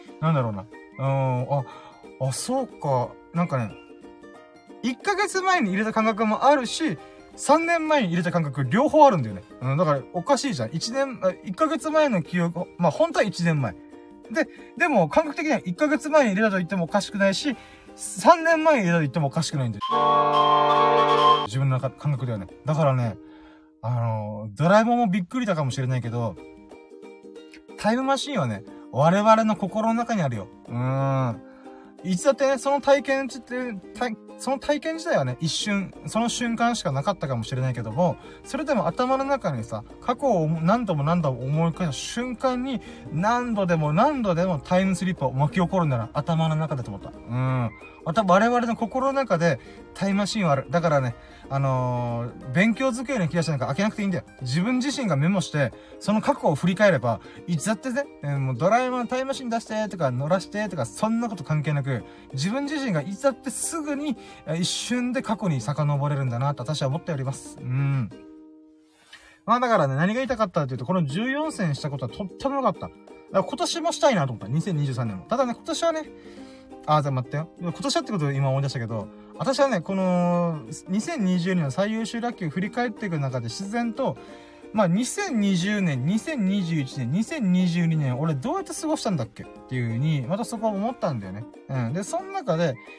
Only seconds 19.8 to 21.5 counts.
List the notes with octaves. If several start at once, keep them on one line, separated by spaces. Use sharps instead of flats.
C6
D3 G3 A#3 C#6
C6
D6
C#6
C#6
C#6
C6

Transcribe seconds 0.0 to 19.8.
なんだろうな。うん、あ、あ、そうか。なんかね、1ヶ月前に入れた感覚もあるし、3年前に入れた感覚両方あるんだよね。うん、だからおかしいじゃん。1年、1ヶ月前の記憶、まあ本当は1年前。で、でも感覚的には1ヶ月前に入れたと言ってもおかしくないし、3年前に入れたと言ってもおかしくないんだよ。